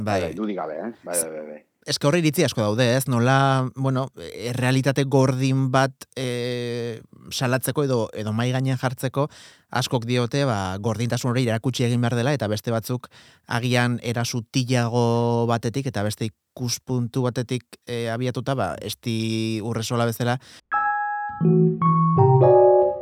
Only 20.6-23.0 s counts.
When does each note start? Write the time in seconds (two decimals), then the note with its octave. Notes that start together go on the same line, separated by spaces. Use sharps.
20.72 G#5 E6 G#6
21.41 E3 A3 F#4
21.81 E3 C#6
22.16 A2 C3 G4 G5 A#5
22.41 F#4 C5 D5 D#5 G#5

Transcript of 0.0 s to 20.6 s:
Bai. Bai, bai, dudik gabe, eh? Bai, bai, bai, bai. Ez horri iritzi asko daude, ez? Nola, bueno, realitate gordin bat e, salatzeko edo edo mai gainean jartzeko askok diote, ba, gordintasun hori erakutsi egin behar dela eta beste batzuk agian erasutilago batetik eta beste ikuspuntu batetik e, abiatuta, ba, esti urresola bezala,